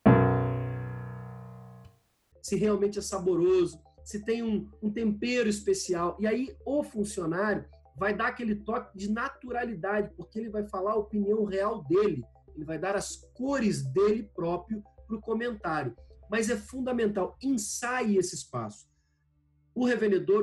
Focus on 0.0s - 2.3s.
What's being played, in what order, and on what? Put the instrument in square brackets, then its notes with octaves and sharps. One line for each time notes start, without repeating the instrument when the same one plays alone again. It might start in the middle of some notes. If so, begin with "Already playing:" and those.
[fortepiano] B1 F#2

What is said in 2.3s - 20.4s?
se realmente é saboroso, se tem um, um tempero especial. E aí o funcionário vai dar aquele toque de naturalidade, porque ele vai falar a opinião real dele, ele vai dar as cores dele próprio para o comentário. Mas é fundamental, ensaie esse espaço. O revendedor,